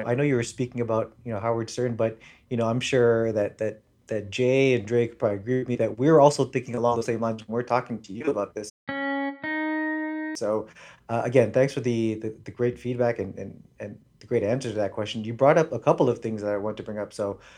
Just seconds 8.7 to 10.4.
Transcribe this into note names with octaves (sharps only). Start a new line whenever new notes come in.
C#4
D#4